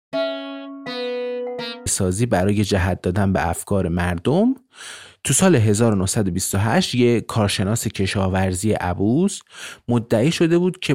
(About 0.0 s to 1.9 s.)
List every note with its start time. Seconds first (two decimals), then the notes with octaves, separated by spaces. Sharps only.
0.13 C#4 E5
0.86 B3 F5
1.47 F#5
1.58 A#3 F5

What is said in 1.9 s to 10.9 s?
سازی برای جهت دادن به افکار مردم. تو سال 1928 یه کارشناس کشاورزی عبوس مدعی شده بود که